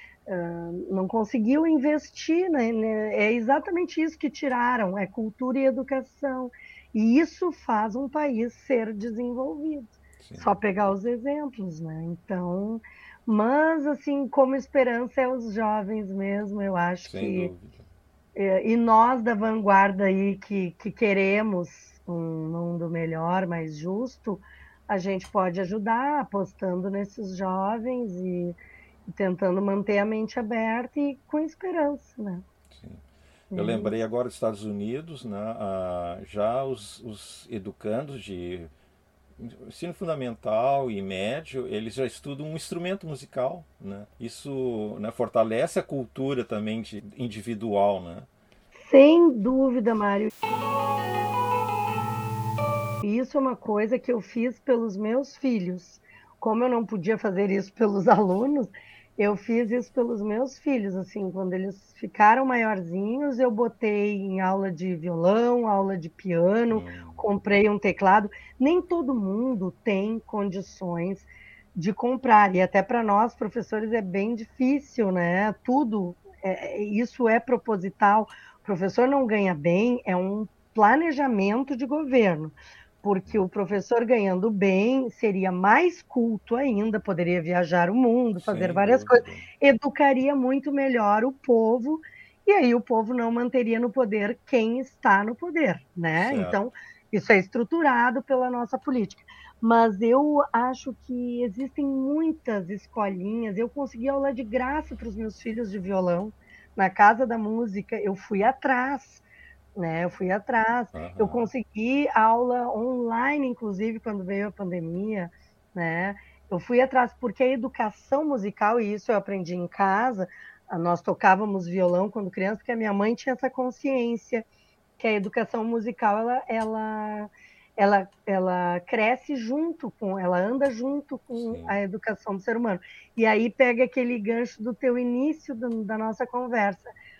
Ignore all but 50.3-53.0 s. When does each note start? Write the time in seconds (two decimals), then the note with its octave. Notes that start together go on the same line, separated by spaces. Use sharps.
50.43 A2 G#3 B3 A4
50.62 C#5
50.79 G#4
50.98 F#4
51.15 G#4
51.34 B4
51.51 A4
51.69 G#4
51.87 B1 A2 G#3 A4
52.58 D5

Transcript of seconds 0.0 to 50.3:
uh, não conseguiu investir, né? É exatamente isso que tiraram, é cultura e educação. E isso faz um país ser desenvolvido. Sim. Só pegar os exemplos, né? Então, Mas, assim, como esperança é os jovens mesmo, eu acho Sem que. dúvida. É, e nós da vanguarda aí que, que queremos um mundo melhor, mais justo, a gente pode ajudar apostando nesses jovens e, e tentando manter a mente aberta e com esperança, né? Sim. Eu lembrei agora dos Estados Unidos, né? ah, já os, os educandos de ensino fundamental e médio, eles já estudam um instrumento musical, né? Isso né, fortalece a cultura também individual, né? Sem dúvida, Mário.